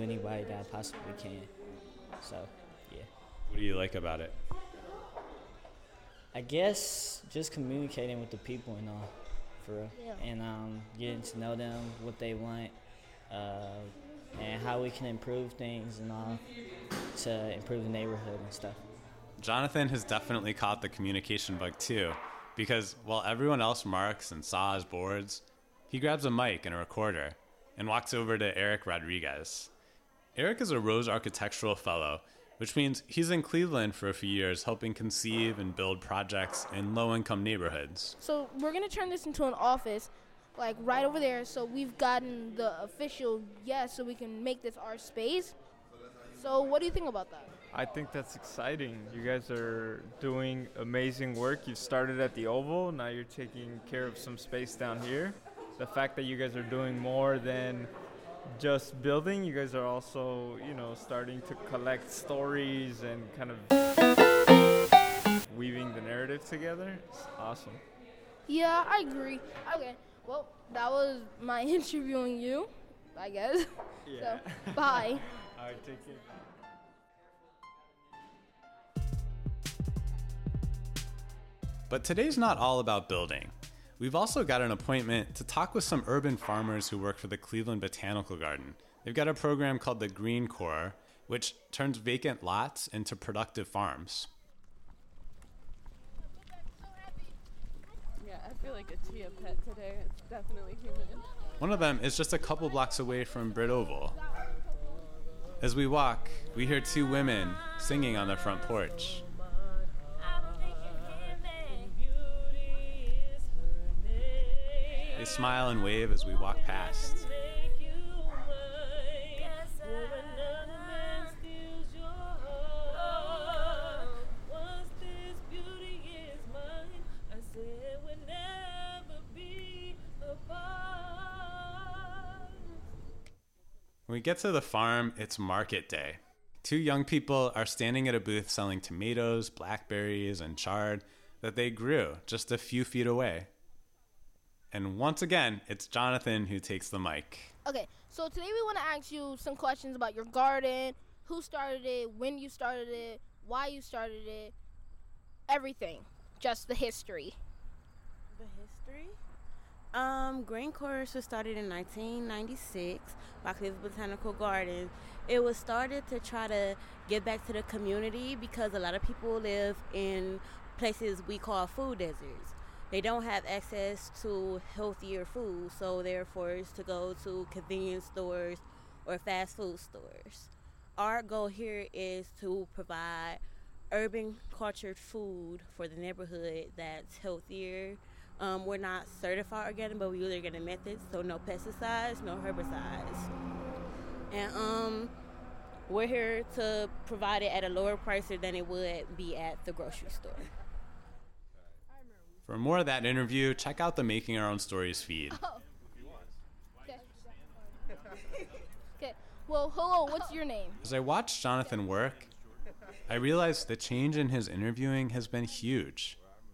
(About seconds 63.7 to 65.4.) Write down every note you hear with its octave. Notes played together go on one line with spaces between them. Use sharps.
C#4
B3 E4
F4 A4 B4
F3 C4 A#4
G4 F#5 G5
G#3